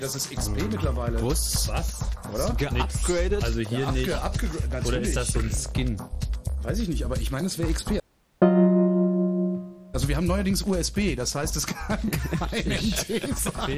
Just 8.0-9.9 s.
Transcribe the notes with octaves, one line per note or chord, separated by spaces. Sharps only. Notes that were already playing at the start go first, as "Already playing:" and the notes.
F#3 F4 D#5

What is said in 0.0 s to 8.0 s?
das ist XP mittlerweile. Was? Was? Oder? Geupgradet? Also hier nicht. Oder ist das so ein Skin? Weiß ich nicht, aber ich meine, es wäre XP.